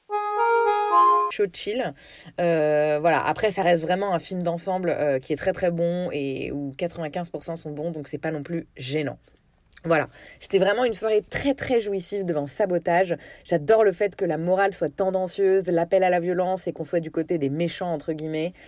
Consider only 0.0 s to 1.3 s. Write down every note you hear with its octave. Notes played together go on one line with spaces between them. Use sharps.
G#4
A#4
G#4
F4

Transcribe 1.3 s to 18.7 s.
Chill. Euh, voilà. Après, après, ça reste vraiment un film d'ensemble euh, qui est très très bon et où 95% sont bons, donc c'est pas non plus gênant. Voilà, c'était vraiment une soirée très très jouissive devant Sabotage. J'adore le fait que la morale soit tendancieuse, l'appel à la violence et qu'on soit du côté des méchants entre guillemets.